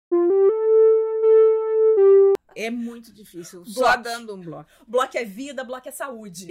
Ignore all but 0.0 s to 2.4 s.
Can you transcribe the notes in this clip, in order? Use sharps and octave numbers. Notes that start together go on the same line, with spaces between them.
F4
G4
A4
A4
G4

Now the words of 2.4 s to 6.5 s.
é muito difícil, só Bloco. dando um bloco. Bloco é vida, bloco é saúde.